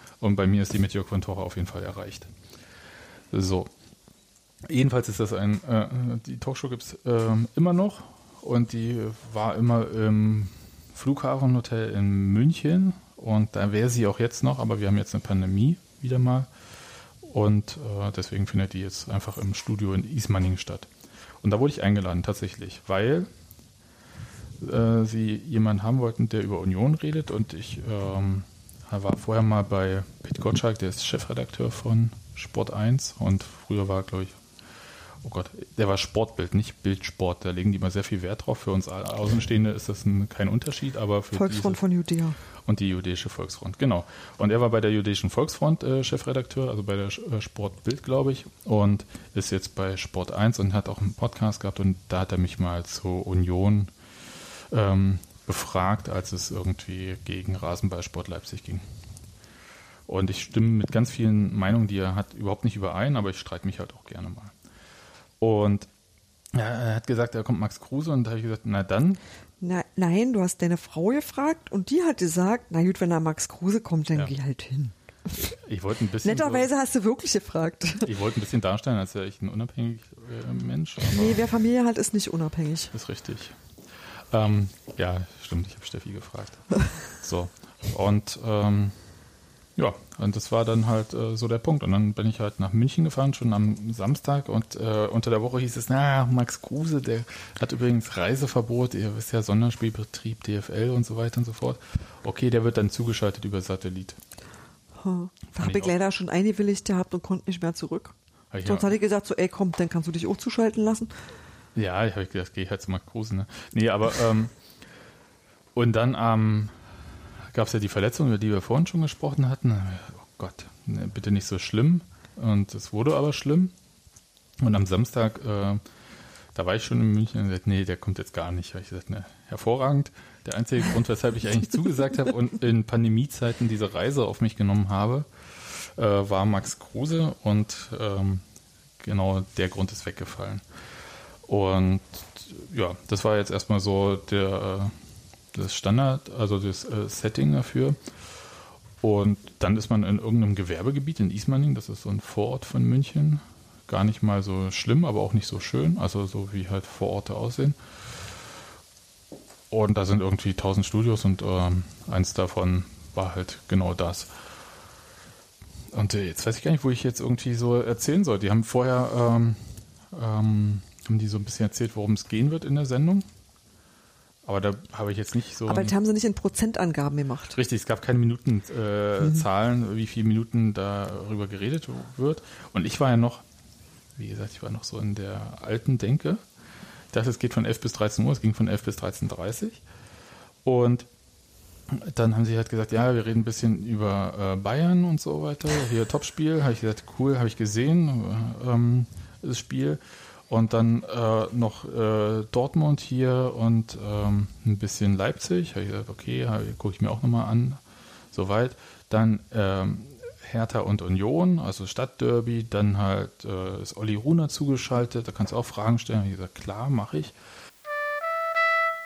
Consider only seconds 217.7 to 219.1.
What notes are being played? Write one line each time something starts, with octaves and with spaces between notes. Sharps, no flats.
D5
E5
E5